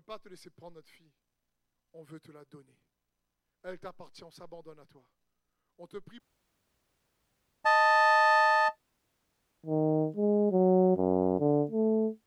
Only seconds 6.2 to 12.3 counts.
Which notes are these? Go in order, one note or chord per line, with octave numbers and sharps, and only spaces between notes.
D#5 A5
D#3
G#3
F#3
F#2
D3
A3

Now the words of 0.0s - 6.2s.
veut pas te laisser prendre notre fille. On veut te la donner. Elle t'appartient, on s'abandonne à toi. On te prie